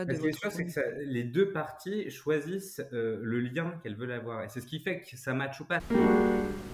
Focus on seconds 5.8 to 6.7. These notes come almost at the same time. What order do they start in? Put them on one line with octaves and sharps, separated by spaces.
A#3 G3 F#4 D4 G#3